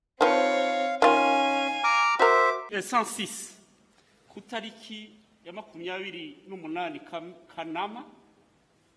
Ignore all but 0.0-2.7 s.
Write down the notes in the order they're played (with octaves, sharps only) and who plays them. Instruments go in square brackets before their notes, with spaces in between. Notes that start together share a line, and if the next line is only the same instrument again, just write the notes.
[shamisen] D#3 F3 B4 [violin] C4 C#5 [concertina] F5
[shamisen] D#3 F4 [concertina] C#4 [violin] F5 G#5
[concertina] A#5 D6 F6
[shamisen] F#4 A#4 [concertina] C5 E5 [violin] D6